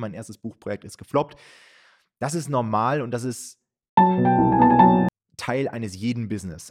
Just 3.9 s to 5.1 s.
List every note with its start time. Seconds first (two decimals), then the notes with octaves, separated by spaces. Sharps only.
3.97 F#3 A5
4.17 B2
4.25 G5
4.38 C2
4.52 G#5
4.59 B3 A5
4.70 G#5
4.79 F#3 A5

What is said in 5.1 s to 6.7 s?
Teil eines jeden Business.